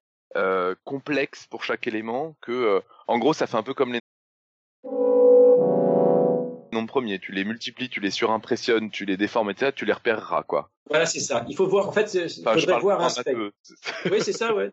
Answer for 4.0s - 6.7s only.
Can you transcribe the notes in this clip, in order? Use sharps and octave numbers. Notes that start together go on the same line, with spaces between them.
A3 C4 C#4 B4
C#3 E3 F#3 G3 A#3 B3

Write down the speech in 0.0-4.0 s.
euh, complexe pour chaque élément que, euh, en gros, ça fait un peu comme les